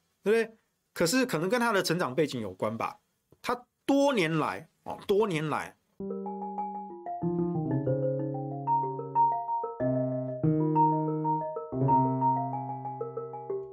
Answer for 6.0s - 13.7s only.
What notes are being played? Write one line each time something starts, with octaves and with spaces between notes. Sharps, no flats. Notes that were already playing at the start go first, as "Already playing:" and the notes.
Already playing: G3
A#4
G#5
G#5
G#5
G#5
F4
F5
F3 D#4
F3 D#4
D#3 G5
C3
C#3 D#4
C#3 C5
C5
D#4
G5
F5
A#5
G4
A#4
A#5
F5
A#5
A#4
C3 D#5
D#5
D#5
D#5
D#3 A#4
F4
A#5
D#5
A#4
A#5
D#5
A#4
C3 G4
C#3
C3 A#5
A#4
A#5
F5
G#5
G#5
G#5
A#4
A#4
G#5
G4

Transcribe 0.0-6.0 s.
对不对？可是可能跟他的成长背景有关吧。他多年来哦，多年来